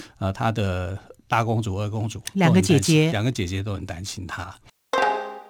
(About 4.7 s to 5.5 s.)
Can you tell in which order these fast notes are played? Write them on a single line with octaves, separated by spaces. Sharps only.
C5 G4 G#3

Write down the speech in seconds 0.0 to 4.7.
呃他的。大公主、二公主，两个姐姐，两个姐姐都很担心她。